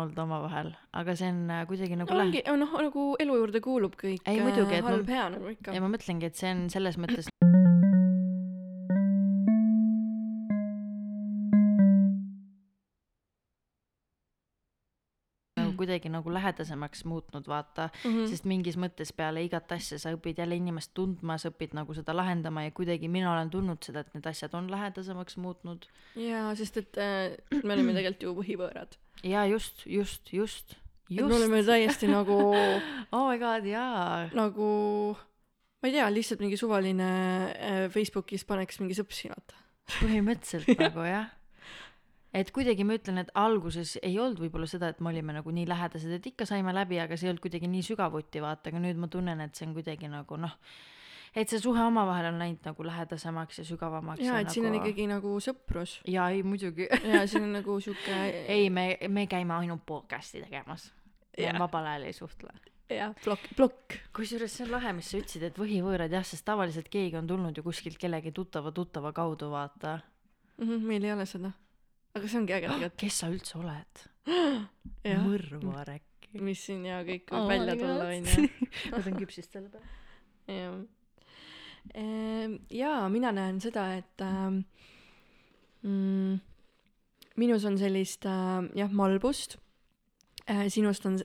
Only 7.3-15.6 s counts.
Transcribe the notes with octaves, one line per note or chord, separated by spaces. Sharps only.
F3
F#3
F3
G3
F#3
F#3
G3
A3
G#3
G#3
G3